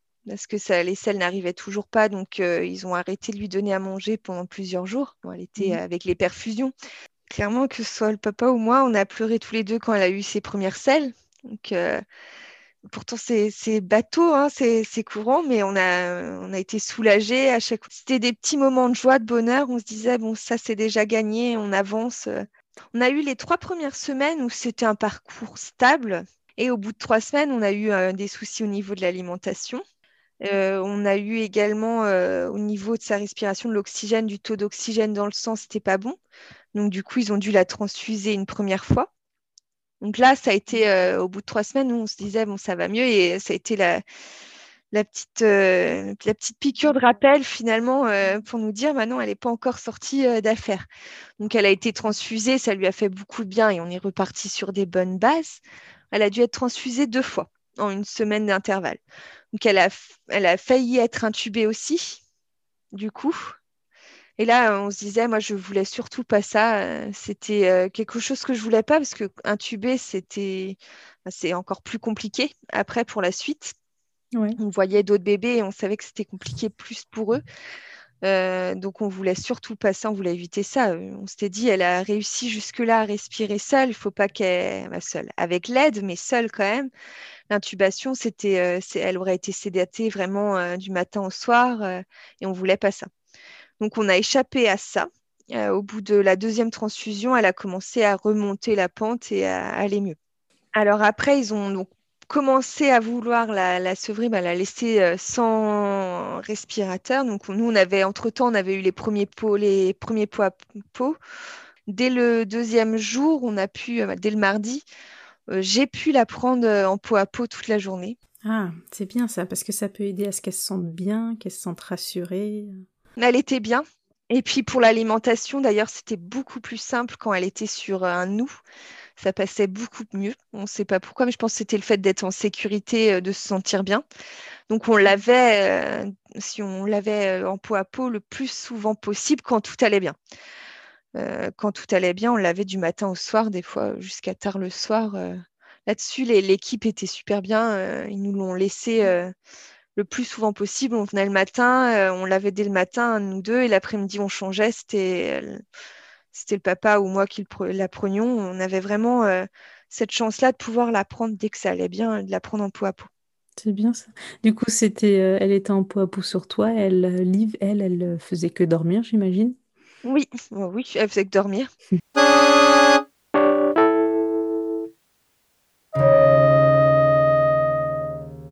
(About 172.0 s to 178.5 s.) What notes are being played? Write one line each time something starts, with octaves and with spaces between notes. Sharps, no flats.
C#4 D4 G#4 G#5 D#6 F#6
D4 G4 C#5 D5
E4 A4
D#2 C#3 D#5